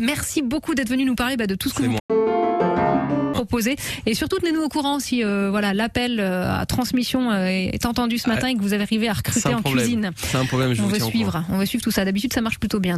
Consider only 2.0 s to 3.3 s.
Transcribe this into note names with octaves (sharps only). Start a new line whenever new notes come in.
A3
F4
E4
F3
C#2
C#3
D4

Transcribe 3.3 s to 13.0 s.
proposez. Et surtout, tenez-nous au courant si euh, voilà l'appel euh, à transmission est entendu ce matin et que vous avez arrivé à recruter en problème. cuisine. C'est un problème, je on vous veut suivre, on veut suivre tout ça. D'habitude, ça marche plutôt bien.